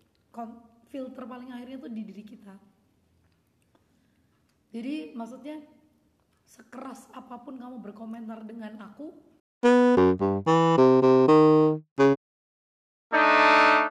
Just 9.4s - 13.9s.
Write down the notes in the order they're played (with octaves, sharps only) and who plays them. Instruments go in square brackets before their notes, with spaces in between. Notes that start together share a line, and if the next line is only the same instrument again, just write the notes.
[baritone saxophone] B3
F#2
G2
E3
C3
C3
D#3
C#3
[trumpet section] A3 D4 D#4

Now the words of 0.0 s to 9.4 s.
kon- filter paling akhirnya tuh di diri kita. Jadi maksudnya sekeras apa pun kamu berkomentar dengan aku